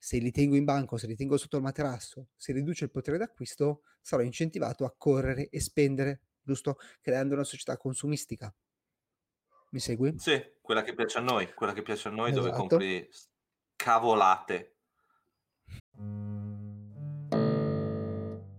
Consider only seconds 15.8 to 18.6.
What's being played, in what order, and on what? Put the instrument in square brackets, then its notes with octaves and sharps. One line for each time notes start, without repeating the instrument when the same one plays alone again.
[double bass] G#2
D3
[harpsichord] A1 [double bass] B2 D3
[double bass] G2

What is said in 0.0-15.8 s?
se li tengo in banco, se li tengo sotto il materasso, si riduce il potere d'acquisto, sarò incentivato a correre e spendere, giusto? Creando una società consumistica. Mi segui? Sì, quella che piace a noi, quella che piace a noi esatto. dove compri cavolate.